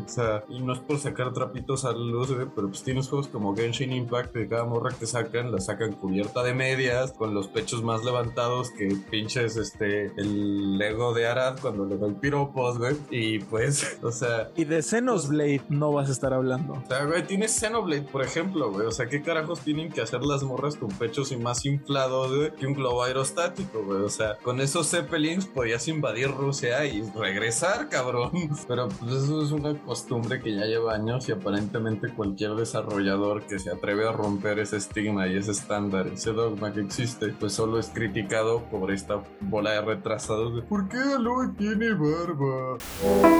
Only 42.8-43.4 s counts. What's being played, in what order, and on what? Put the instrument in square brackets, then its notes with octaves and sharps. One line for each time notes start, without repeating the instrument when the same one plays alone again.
[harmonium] E2 E3 G3
[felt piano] E4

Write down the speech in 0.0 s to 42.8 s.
O sea, y no es por sacar trapitos a la luz, güey, pero pues tienes juegos como Genshin Impact, que cada morra que sacan, la sacan cubierta de medias, con los pechos más levantados que pinches este, el Lego de Arad cuando le doy piropos, güey. Y pues, o sea, Y de Xenoblade no vas a estar hablando. o sea, güey, tienes Xenoblade, por ejemplo, güey. O sea, ¿qué carajos tienen que hacer las morras con pechos y más inflados, güey, que un globo aerostático, O sea, con esos Zeppelins podías invadir Rusia y regresar, cabrón. Pero pues eso es una costumbre que ya lleva años y aparentemente cualquier desarrollador que se atreve a romper ese estigma y ese estándar, ese dogma que existe, pues solo es criticado por esta bola de retrasados de ¿por qué Aloy tiene barba?